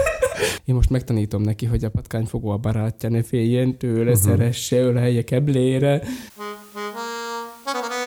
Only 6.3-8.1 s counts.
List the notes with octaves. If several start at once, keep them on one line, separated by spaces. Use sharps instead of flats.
G#3
G#3
A#3
C#4
B3
A#3
B3